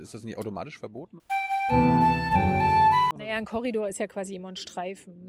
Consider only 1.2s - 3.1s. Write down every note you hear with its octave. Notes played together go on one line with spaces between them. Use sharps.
G5
G5
D2 C3 E3 B3 A5
A5
F#1 E2 D3 F#3 G5 A5
A5
B5